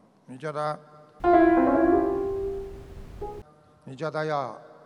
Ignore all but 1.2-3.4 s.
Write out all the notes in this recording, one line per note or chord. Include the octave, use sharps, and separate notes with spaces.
F4
E4
F4
C4
C#4
E4
F4
G4
G#4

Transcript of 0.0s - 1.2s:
你叫他，